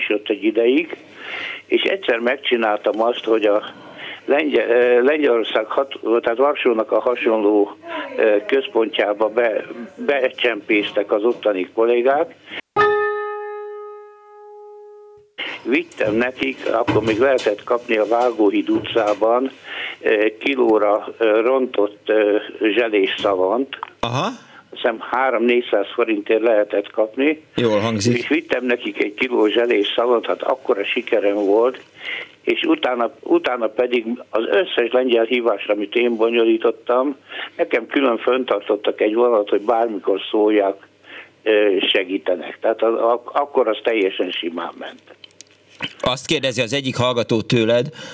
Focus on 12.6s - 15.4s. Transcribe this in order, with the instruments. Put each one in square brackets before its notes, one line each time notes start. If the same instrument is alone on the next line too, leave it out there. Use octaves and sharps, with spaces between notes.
[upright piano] G#4 D#6 A6